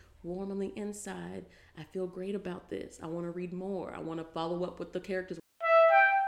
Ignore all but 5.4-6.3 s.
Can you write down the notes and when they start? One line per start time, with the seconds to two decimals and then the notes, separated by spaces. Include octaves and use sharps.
5.63 E5
5.91 G5